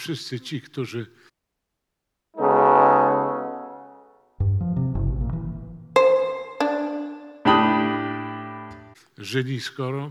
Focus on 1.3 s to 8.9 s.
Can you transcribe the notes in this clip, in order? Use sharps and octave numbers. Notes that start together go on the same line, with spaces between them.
C#3 G#3 B3 D#4 F#4 A4
G2
F3
C3
F#1
A1
A#2
E3
C5
D4
A2 D4 G4 B5 D#6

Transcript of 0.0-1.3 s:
wszyscy ci, którzy